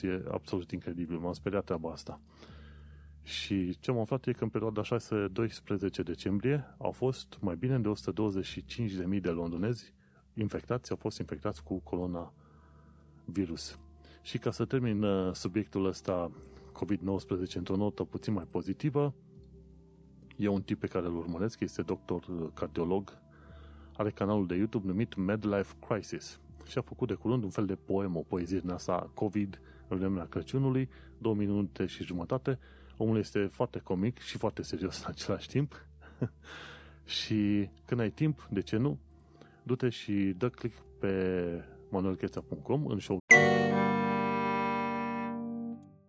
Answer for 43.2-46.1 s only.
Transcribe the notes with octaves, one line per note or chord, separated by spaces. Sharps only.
G2 D3 A#3 F#4 A#5 B6
G3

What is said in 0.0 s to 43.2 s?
E absolut incredibil. M-am speriat treaba asta. Și ce am aflat e că în perioada 6-12 decembrie au fost mai bine de 125.000 de londonezi infectați, au fost infectați cu coronavirus. Și ca să termin uh, subiectul ăsta COVID-19 într-o notă puțin mai pozitivă, e un tip pe care îl urmăresc, este doctor uh, cardiolog, are canalul de YouTube numit Medlife Crisis și a făcut de curând un fel de poem, o poezie din asta COVID în vremea Crăciunului, două minute și jumătate. Omul este foarte comic și foarte serios în același timp. și când ai timp, de ce nu, du-te și dă click pe manuelcheța.com în show